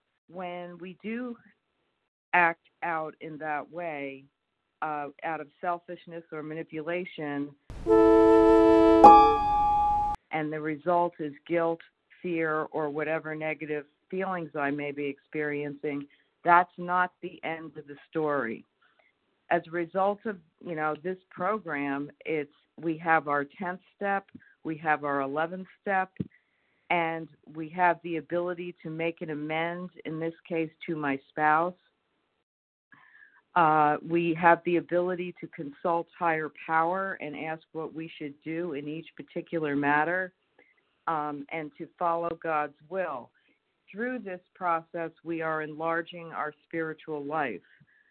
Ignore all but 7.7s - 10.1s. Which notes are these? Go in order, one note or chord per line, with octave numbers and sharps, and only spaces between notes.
E4 A4
G#5 D6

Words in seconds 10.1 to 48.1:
and the result is guilt, fear, or whatever negative feelings I may be experiencing, that's not the end of the story. As a result of you know this program, it's we have our tenth step, we have our eleventh step, and we have the ability to make an amend. In this case, to my spouse. Uh, we have the ability to consult higher power and ask what we should do in each particular matter um, and to follow God's will. Through this process, we are enlarging our spiritual life.